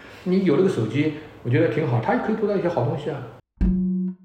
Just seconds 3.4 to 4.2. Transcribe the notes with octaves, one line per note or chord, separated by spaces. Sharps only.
F#3 F4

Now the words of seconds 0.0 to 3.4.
你有了个手机，我觉得挺好，他也可以读到一些好东西啊。